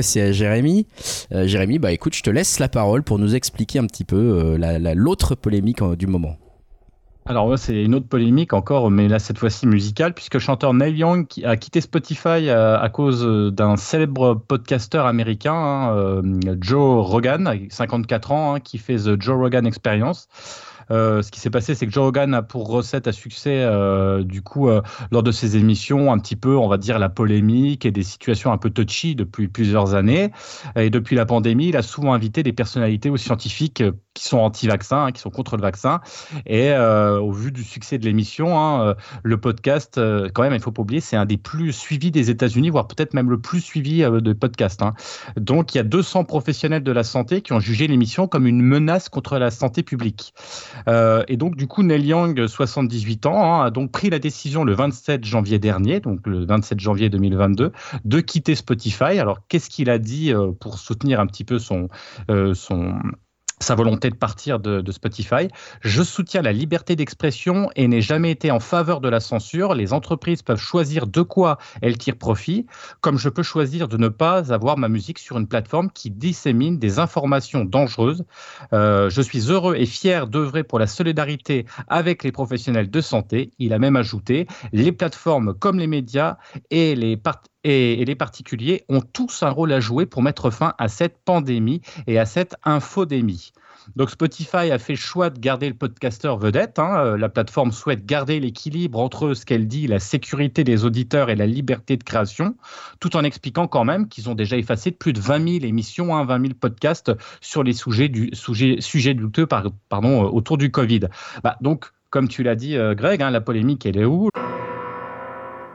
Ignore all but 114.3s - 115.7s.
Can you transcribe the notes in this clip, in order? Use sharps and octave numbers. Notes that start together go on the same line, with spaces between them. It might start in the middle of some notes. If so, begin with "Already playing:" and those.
F1 A#1 B2 B4 E6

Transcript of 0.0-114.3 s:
c'est à Jérémy. Euh, Jérémy, bah écoute, je te laisse la parole pour nous expliquer un petit peu euh, la- la- l'autre polémique euh, du moment. Alors, c'est une autre polémique encore, mais là, cette fois-ci musicale, puisque le chanteur Neil Young a quitté Spotify euh, à cause d'un célèbre podcasteur américain, hein, Joe Rogan, avec 54 ans, hein, qui fait The Joe Rogan Experience. Euh, ce qui s'est passé, c'est que Joe Rogan a pour recette à succès, euh, du coup, euh, lors de ses émissions, un petit peu, on va dire, la polémique et des situations un peu touchy depuis plusieurs années. Et depuis la pandémie, il a souvent invité des personnalités ou scientifiques qui sont anti-vaccins, hein, qui sont contre le vaccin. Et au vu du succès de l'émission, hein, le podcast, quand même, il faut pas oublier, c'est un des plus suivis des États-Unis, voire peut-être même le plus suivi de podcasts. hein. Donc, il y a 200 professionnels de la santé qui ont jugé l'émission comme une menace contre la santé publique. Euh, et donc, du coup, Neil Young, 78 ans, hein, a donc pris la décision le 27 janvier dernier, donc le 27 janvier 2022, de quitter Spotify. Alors, qu'est-ce qu'il a dit euh, pour soutenir un petit peu son, euh, son sa volonté de partir de, Spotify. Je soutiens la liberté d'expression et n'ai jamais été en faveur de la censure. Les entreprises peuvent choisir de quoi elles tirent profit, comme je peux choisir de ne pas avoir ma musique sur une plateforme qui dissémine des informations dangereuses. Euh, je suis heureux et fier d'œuvrer pour la solidarité avec les professionnels de santé. Il a même ajouté, les plateformes comme les médias et les, et, les particuliers ont tous un rôle à jouer pour mettre fin à cette pandémie et à cette infodémie. Donc Spotify a fait le choix de garder le podcasteur vedette. Hein. Euh, la plateforme souhaite garder l'équilibre entre ce qu'elle dit, la sécurité des auditeurs et la liberté de création, tout en expliquant quand même qu'ils ont déjà effacé plus de 20 000 émissions, hein, 20 000 podcasts sur les sujets, du, douteux pardon, euh, autour du Covid. Bah, donc comme tu l'as dit, euh, Greg, hein, la polémique, elle est où?